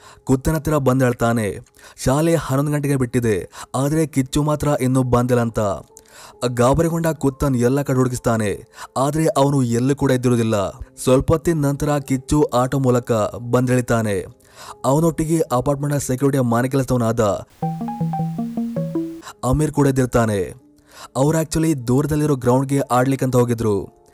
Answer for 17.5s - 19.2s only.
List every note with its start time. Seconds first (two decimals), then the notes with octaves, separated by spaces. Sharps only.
17.62 E3 G5
17.81 A#3
17.88 G#5
18.01 E3
18.13 G5
18.19 E3
18.38 A#3
18.57 A#3
18.76 E3 C#5
18.95 E4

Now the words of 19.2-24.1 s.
ಅಮೀರ್ ಕೂಡ ಇದ್ದಿರ್ತಾನೆ ಅವ್ರು ಆಕ್ಚುಲಿ ದೂರದಲ್ಲಿರೋ ಗ್ರೌಂಡ್ಗೆ ಆಡ್ಲಿಕ್ಕಂತ ಹೋಗಿದ್ರು.